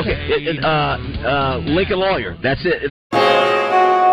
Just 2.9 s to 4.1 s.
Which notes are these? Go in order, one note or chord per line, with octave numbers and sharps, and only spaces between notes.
B2 G#3 C4 F4 G#4 C#5
F#4 F#5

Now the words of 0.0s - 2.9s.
Okay, it, it, uh, uh, Lincoln Lawyer. That's it.